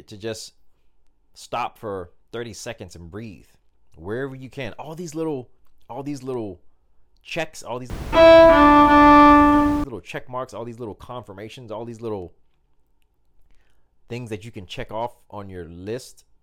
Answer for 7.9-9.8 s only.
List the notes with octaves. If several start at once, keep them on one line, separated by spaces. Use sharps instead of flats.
E4
D4
D4